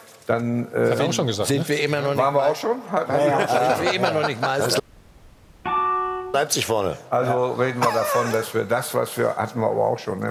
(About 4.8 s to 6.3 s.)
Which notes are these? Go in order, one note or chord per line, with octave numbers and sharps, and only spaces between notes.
F#4 A5 D6